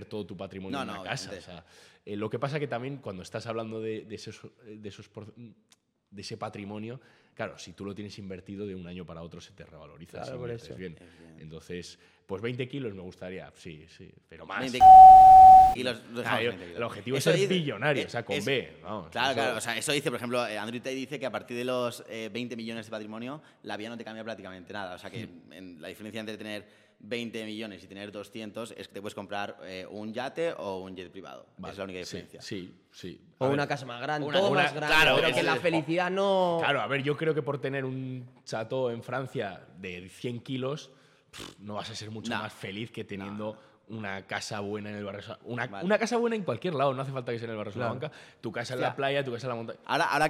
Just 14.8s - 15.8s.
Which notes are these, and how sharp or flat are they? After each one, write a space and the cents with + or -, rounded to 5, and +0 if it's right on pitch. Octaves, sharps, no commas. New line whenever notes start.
F#5 +35